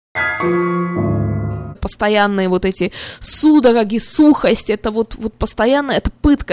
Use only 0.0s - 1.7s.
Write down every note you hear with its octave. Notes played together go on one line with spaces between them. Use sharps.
D#6 F6 G#6 B6 C7
F3 B4 C#6
G#1 D2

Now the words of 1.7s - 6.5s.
постоянные вот эти судороги, сухость, это вот, вот постоянно, это пытка,